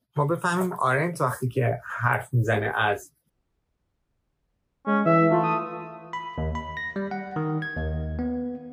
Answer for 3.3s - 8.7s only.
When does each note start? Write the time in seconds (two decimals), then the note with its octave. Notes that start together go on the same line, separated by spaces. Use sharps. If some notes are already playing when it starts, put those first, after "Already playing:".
4.87 G#3 C#4
5.06 E3 E5
5.32 A3 F4
5.43 D#6
6.13 B5
6.38 D#2
6.55 B5
6.77 A#6
6.96 G3
7.11 F#5
7.36 D#3
7.62 G#6
7.77 D#2
8.19 B3